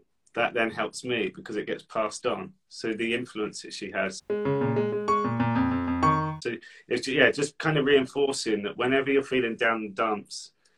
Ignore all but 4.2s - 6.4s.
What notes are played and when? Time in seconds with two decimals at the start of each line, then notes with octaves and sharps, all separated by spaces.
4.30 G#3
4.45 C#3
4.61 A#2
4.76 G#3
4.92 G#3
5.08 G#3 C#6
5.24 A#2
5.40 A#2
5.55 F2
5.71 F2
5.87 F2
6.03 D#3 C#6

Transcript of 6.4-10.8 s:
So it's yeah, just kind of reinforcing that whenever you're feeling down the dumps,